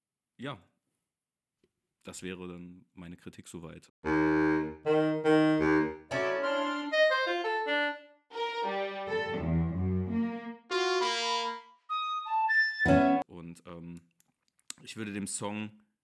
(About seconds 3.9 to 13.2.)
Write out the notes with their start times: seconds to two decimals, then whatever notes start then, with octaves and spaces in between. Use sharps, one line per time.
4.05 D#2
4.86 D#3
5.25 D#3
5.59 D#2
6.11 F#3 A3 C#4 E4 D5
6.43 D4 C6 F6
6.93 D#5
7.10 C5
7.26 F4
7.44 A4
7.67 D4
8.34 A#4
8.68 G3
9.08 A4
9.40 E2
9.75 F#2
10.10 A#3
10.71 F4 F#4
11.01 A#3 B5
11.89 D#6
12.25 A5
12.48 A6
12.86 B3 C#4 E5